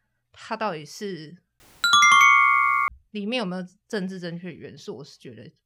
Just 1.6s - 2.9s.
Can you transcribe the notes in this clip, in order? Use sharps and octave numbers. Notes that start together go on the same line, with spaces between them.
F6
D6
C7
C#6
C#7